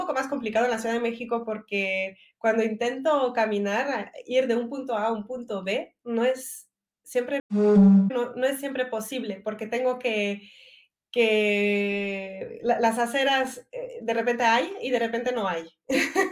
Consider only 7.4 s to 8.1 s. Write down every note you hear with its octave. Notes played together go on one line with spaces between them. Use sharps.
G#3
G3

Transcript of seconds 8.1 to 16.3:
no, no es siempre posible porque tengo que que las aceras eh, de repente hay y de repente no hay.